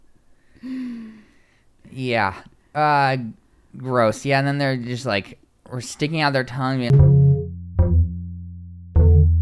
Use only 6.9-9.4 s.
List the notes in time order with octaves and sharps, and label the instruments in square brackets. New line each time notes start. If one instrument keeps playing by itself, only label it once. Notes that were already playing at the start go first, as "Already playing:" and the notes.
Already playing: [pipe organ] C#3
[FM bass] F2
F2
E2
F2
[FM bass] E2 [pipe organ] D3